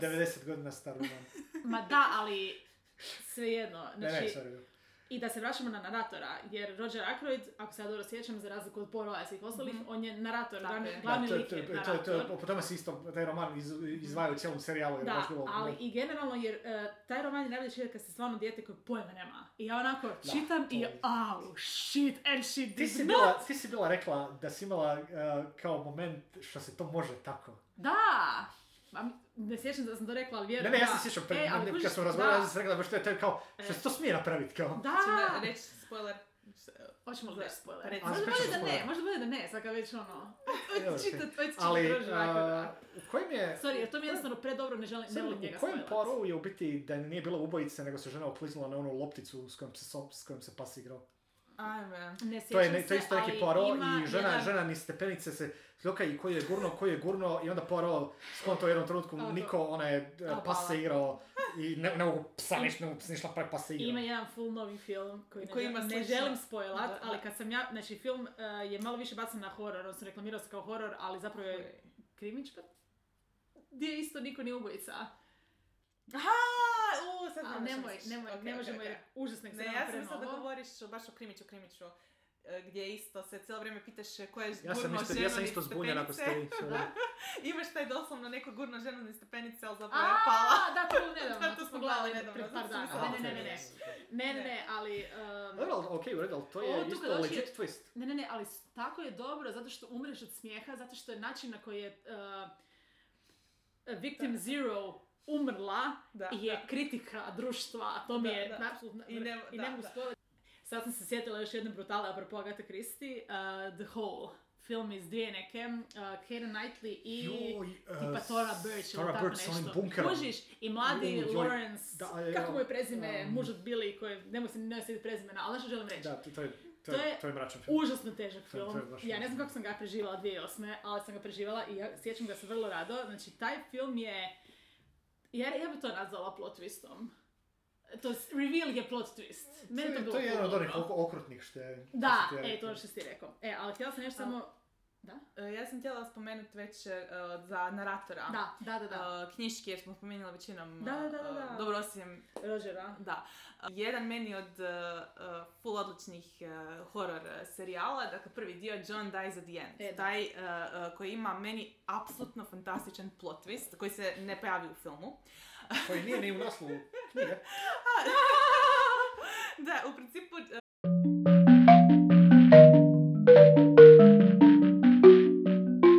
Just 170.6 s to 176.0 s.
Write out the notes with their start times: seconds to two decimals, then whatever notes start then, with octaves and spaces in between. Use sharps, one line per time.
170.84 F3
171.04 D4
171.26 F3
171.47 B3
171.68 F3 F5
171.89 D4
172.10 F3
172.31 B3
172.52 D#3 D#5
172.73 D4
172.94 D#3
173.15 G#3
173.27 B4
173.36 D#3 D5
173.56 D4
173.78 D#3 A#4
173.99 G#3
174.20 F#3
174.41 D4
174.62 F#3
174.83 B3
175.03 F#3 F#4
175.25 D4
175.46 F#3
175.67 B3
175.83 F4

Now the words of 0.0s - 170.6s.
90 godina star roman. Ma da, ali svejedno. Ne, Znači, ne, sorry. I da se vraćamo na naratora, jer Roger Ackroyd, ako se ja dobro sjećam, za razliku od Poirota i svih ostalih, on je narator, glavni, glavni Da, to, lik je to, to, narator. to, po tome se isto taj roman iz, izdvaja u cijelom serijalu. Jer je Da, baš bilo, ali i generalno, jer e, taj roman je najbolje čitati kad se stvarno dijete koje pojma nema. I ja onako čitam i to au, shit, and she Ti did si, not. bila, ti si bila rekla da si imala uh, kao moment što se to može tako. Da! Ne sjećam da sam to rekla, ali Ne, vjerujem ne, ja da. se sjećam, pre, E, ali kad smo razgovarali, da. ja sam rekla da baš to je, to je kao, što se to smije napraviti kao. Da! Ćemo reći spoiler. Hoćemo li reći spoiler? reci. Možda A, bude da ne, spoiler. možda bude da ne, sad kad već ono... Čitat, čitat Ali, u kojem je... Sorry, jer to mi je jednostavno predobro, ne, želim, ne volim njega u kojem. Poirotu je u biti da nije bilo ubojice, nego se žena okliznula na onu lopticu s kojom se, s kojom se pas igrao? Ajme. Ne To je, ne, to je se, isto neki Poirot ima i žena, jedan- žena ni stepenice se ljoka i koji je gurno, koji je gurno i onda Poirot skonto u jednom trenutku Tako. niko onaj eh, A, pas hvala. se igrao i ne, ne mogu psa ništa, ne mogu psa ništa napraviti, pas se igrao. Ima jedan full novi film koji ne, Koji ima ne želim spojlat, Da, ali kad sam ja, znači film eh, je malo više bacan na horor, odnosno reklamirao se kao horor, ali zapravo je krimička, gdje isto niko nije ubojica. Aha, u, sad A što nemoj, nemoj, Ok, ne ok, možemo ok. jer užasno Ne, ja sam mislila da govoriš o- baš o Krimiću, Krimiću, e, gdje isto se cijelo vrijeme pitaš e, ko je Ja sam gurno isto, ja sam isto zbunjen ako ste. Imaš taj doslovno neko gurno ženu niz stepenice, ali zapravo je pala. A, da, to nedavno, Da, to smo gledali pred nedavno, par dana. Ne, ne, ne, ne, ok. ne, ne, ne, ali... um, Dobro, ali okej, u redu, ali to je isto dođe- legit twist. Ne, ne, ne, ali tako je dobro zato što umreš od smijeha, zato što je način na koji je uh, Victim Zero umrla Da, je da. kritika društva, a to mi Da, je da. apsolutno... I ne- i da, ne mogu Sad sam se sjetila još jedne brutale, apropo Agatha Christie, uh, The Hole. Film iz dvije neke, uh, Keira Knightley i Joj, uh, tipa Tora Birch ili Tora tako Birch nešto. Kužiš, i mladi Joj, joj, Lawrence, da, je, kako mu je prezime, um, muž od Billy, koji, ne mogu se ne sjetiti prezimena, ali što želim reći. Da, to, to je, to, To je, to je mračan film. Užasno težak To je- film. to je ja ne znam kako sam ga preživala 2008. ali sam ga preživala i ja sjećam ga se vrlo rado. Znači, taj film je... Ja, ja bi to nazvala plot twistom. To je, reveal je plot twist. Meni to, to, bilo to je jedan od onih ok- okrutnih što je... Da, je e, to što si rekao. E, ali htjela sam nešto samo... Da? E, Ja sam htjela spomenuti već e, za naratora. Da, da, da, da. E, knjiški jer smo spomenuli većinom Da, da, da, da, da. dobro osim Rožera. da. Jedan meni od uh, full odličnih uh, horror uh, serijala, dakle prvi dio John Dies at the End. E, da. Taj uh, uh, koji ima meni apsolutno fantastičan plot twist koji se ne pojavi u filmu. Koji nije ni u naslovu knjige. da, u principu uh,